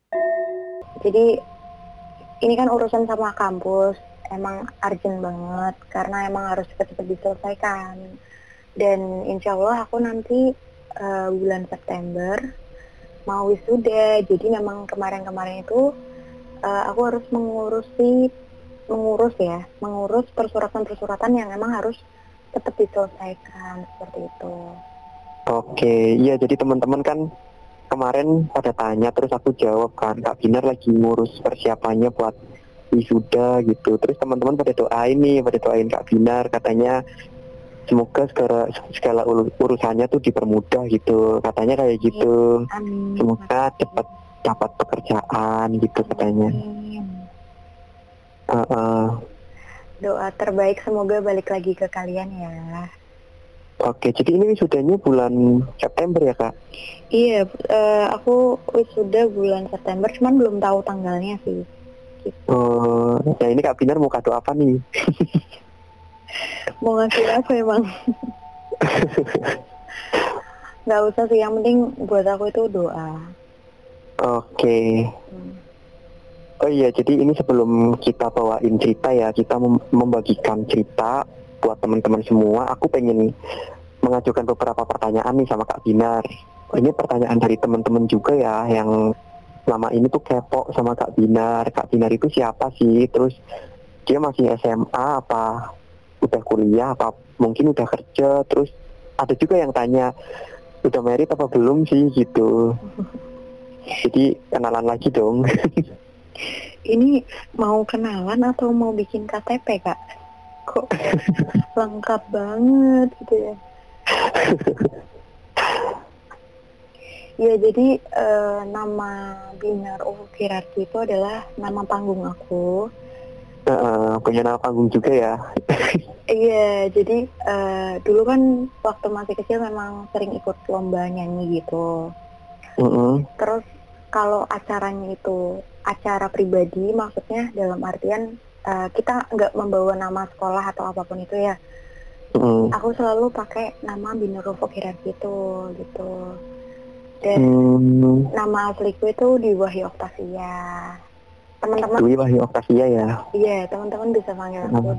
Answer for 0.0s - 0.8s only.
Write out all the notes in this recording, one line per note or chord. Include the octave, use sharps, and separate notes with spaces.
F#4 E5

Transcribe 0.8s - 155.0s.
Jadi ini kan urusan sama kampus, emang urgent banget karena emang harus cepat-cepat diselesaikan. Dan insya Allah aku nanti eh, bulan September mau wisuda. Jadi memang kemarin-kemarin itu eh, aku harus mengurusi mengurus ya, mengurus persuratan-persuratan yang emang harus tetap diselesaikan seperti itu. Oke, iya jadi teman-teman kan kemarin pada tanya terus aku jawab kan Kak Binar lagi ngurus persiapannya buat wisuda gitu. Terus teman-teman pada doain nih, pada doain Kak Binar katanya semoga segala segala urusannya tuh dipermudah gitu. Katanya kayak gitu. Amin. Semoga cepat dapat pekerjaan gitu katanya. Amin. Heeh. doa terbaik semoga balik lagi ke kalian ya. Oke, jadi ini wisudanya bulan September ya kak? Iya, eh, aku wisuda bulan September, cuman belum tahu tanggalnya sih. Oh, nah ini kak Binar mau kado apa nih? Mau ngasih apa emang? Nggak usah sih, yang penting buat aku itu doa. Oke. Hmm. Oh iya, jadi ini sebelum kita bawain cerita ya, kita mem- membagikan cerita buat teman-teman semua. Aku pengen mengajukan beberapa pertanyaan nih sama Kak Binar. Ini pertanyaan dari teman-teman juga ya, yang selama ini tuh kepo sama Kak Binar. Kak Binar itu siapa sih? Terus dia masih SMA apa udah kuliah apa mungkin udah kerja? Terus ada juga yang tanya udah merit apa belum sih gitu. Jadi kenalan lagi dong. Ini mau kenalan atau mau bikin KTP kak? Kok lengkap banget gitu ya? Ya jadi eh, nama Binar Ukirarti itu adalah nama panggung aku. Heeh, punya nama panggung juga ya. Iya, jadi eh, dulu kan waktu masih kecil memang sering ikut lomba nyanyi gitu. Mm-mm. Terus kalau acaranya itu acara pribadi, maksudnya dalam artian eh, kita nggak membawa nama sekolah atau apa pun itu ya. Mm-mm. Aku selalu pakai nama Binurufo Kirarti itu gitu. Dan Hmm, nama asliku itu di Wahyu Octavia. Teman-teman, Dwi Wahyu Octavia ya. iya teman-teman bisa panggil aku Hmm.